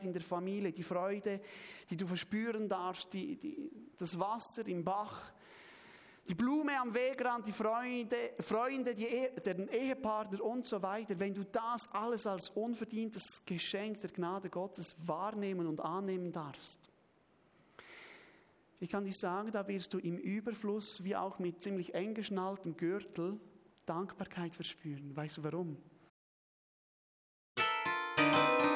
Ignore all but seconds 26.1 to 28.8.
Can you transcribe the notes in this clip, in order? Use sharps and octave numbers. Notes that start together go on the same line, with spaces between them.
A4 A#4 E5 F#5
F4
D3 D#4 A#4 B4 D5 D#5
C4 B4
D4 D#4